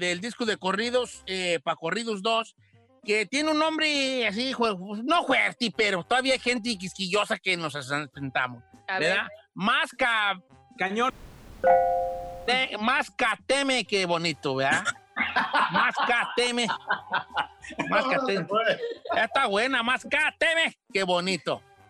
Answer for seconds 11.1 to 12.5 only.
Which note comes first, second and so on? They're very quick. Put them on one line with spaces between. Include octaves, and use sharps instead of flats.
C5 F5 G5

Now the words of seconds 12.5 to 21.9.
te- más cateme que bonito, ¿verdad? Más cateme. Más cateme. Ya está buena, más cateme que bonito.